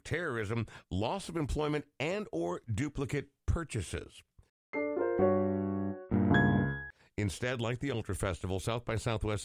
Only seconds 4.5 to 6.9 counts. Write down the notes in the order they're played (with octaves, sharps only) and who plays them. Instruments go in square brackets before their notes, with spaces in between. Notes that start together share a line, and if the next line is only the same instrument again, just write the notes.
[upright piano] D4 A4 C7
F4 A#4 C5
[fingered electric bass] G2 [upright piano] F#4 C#5
[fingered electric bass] G2 A#2
[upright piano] C#2 G#6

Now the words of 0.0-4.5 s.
terrorism, loss of employment, and or duplicate purchases.